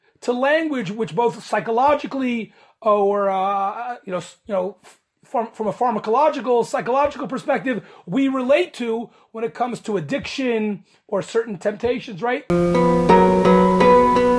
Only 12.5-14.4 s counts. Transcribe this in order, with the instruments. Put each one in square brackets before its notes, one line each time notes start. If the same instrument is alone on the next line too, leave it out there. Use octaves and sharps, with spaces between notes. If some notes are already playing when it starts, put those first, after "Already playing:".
Already playing: [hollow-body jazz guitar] F3
B3
[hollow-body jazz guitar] F#3 [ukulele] A#4
[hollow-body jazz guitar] F#3 [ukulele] B4
[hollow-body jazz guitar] B3 [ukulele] B4
[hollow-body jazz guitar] B3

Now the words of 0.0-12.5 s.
to language which both psychologically or uh, you know you know from, from a pharmacological psychological perspective we relate to when it comes to addiction or certain temptations right?